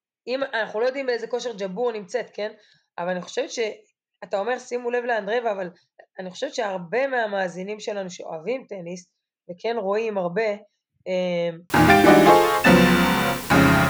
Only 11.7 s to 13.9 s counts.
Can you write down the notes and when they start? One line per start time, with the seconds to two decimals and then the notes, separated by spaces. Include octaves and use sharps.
11.74 E2 A#2 D#3
11.87 G#2 G4 F5 G5 A6 D7
12.04 E3 G3 G#3 D4 D#4 F#4
12.26 F4 G#4 A4 C5 D#5 C#6
12.64 C#2 F3 F#3 B3 A6 E7
13.50 A1 F2 G#2 C#3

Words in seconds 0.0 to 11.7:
אם, אנחנו לא יודעים באיזה כושר ג'בור נמצאת, כן? אבל אני חושבת ש... אתה אומר שימו לב לאנדרייבה, אבל אני חושבת שהרבה מהמאזינים שלנו שאוהבים טניס, וכן רואים הרבה, אה,